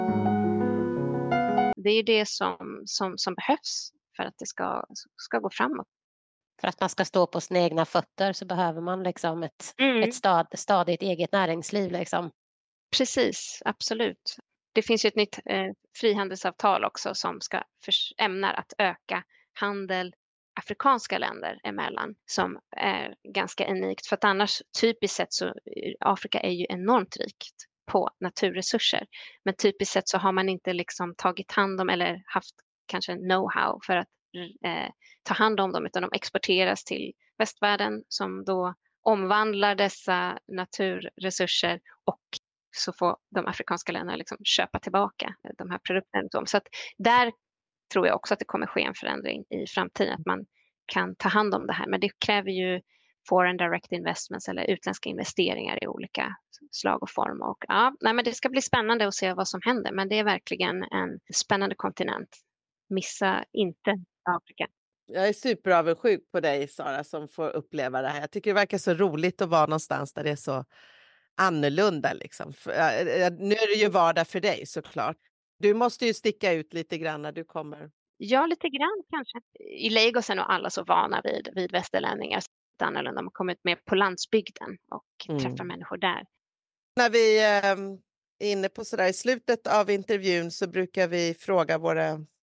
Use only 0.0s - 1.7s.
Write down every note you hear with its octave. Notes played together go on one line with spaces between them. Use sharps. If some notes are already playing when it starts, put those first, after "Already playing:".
Already playing: F#3 A3 F#5
G#2
G#3 F#5
F3
B3
F3
C#3
B3
B3 F5
G#3
F#5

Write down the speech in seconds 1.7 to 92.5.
Det är det som, som, som behövs för att det ska, ska gå framåt för att man ska stå på sina egna fötter så behöver man liksom ett, mm. ett stad, stadigt eget näringsliv. Liksom. Precis, absolut. Det finns ju ett nytt eh, frihandelsavtal också som ska för, ämnar att öka handel afrikanska länder emellan som är ganska unikt. För att annars typiskt sett så Afrika är ju enormt rikt på naturresurser. Men typiskt sett så har man inte liksom tagit hand om eller haft kanske know-how för att eh, ta hand om dem utan de exporteras till västvärlden som då omvandlar dessa naturresurser och så får de afrikanska länderna liksom köpa tillbaka de här produkterna. Så att där tror jag också att det kommer ske en förändring i framtiden, att man kan ta hand om det här. Men det kräver ju foreign direct investments eller utländska investeringar i olika slag och form. Och, ja, nej, men det ska bli spännande att se vad som händer, men det är verkligen en spännande kontinent. Missa inte Afrika. Jag är superavundsjuk på dig Sara som får uppleva det här. Jag tycker det verkar så roligt att vara någonstans där det är så annorlunda. Liksom. Nu är det ju vardag för dig såklart. Du måste ju sticka ut lite grann när du kommer. Ja, lite grann kanske. I Lagos är nog alla så vana vid, vid västerlänningar. Det annorlunda. Man kommer ut mer på landsbygden och mm. träffar människor där. När vi är inne på sådär i slutet av intervjun så brukar vi fråga våra